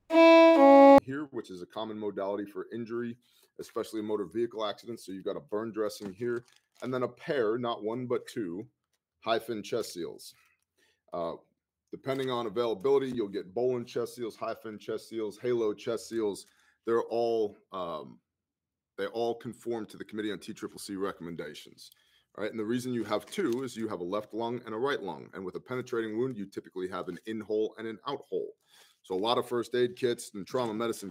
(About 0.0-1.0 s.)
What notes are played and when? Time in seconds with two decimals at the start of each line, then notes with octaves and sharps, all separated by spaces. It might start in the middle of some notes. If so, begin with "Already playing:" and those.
0.12 E4
0.58 C#4